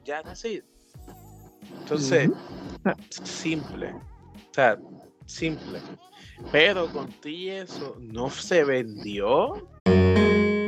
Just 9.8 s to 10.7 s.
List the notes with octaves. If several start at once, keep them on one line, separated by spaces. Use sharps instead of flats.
F#2
G#3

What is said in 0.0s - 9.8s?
ya así. Entonces, simple. O sea, simple. Pero con ti eso no se vendió